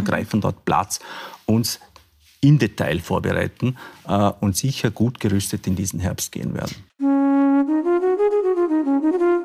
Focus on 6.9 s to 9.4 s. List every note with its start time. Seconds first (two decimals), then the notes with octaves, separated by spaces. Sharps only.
7.01 C#4
7.67 D#4
7.84 F4
8.01 F#4
8.18 G#4
8.31 G#4
8.43 F#4
8.56 F4
8.69 D#4
8.85 C#4
9.02 D#4
9.12 F#4
9.19 F4